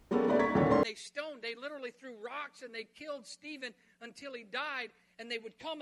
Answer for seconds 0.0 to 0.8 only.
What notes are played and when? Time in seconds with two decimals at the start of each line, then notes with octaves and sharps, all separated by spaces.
0.11 G3 G#3 A#3 B3 C#4 A4
0.27 G#3 A3 D#4 B4 D5 E5
0.39 A#5 C#6 G#6 A6 B6
0.54 D#1 C2 D3 A#3 C#5 A6
0.70 A2 A3 D4 A#4 C#5 C6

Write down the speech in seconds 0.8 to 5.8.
they stoned. They literally threw rocks and they killed Stephen until he died. And they would come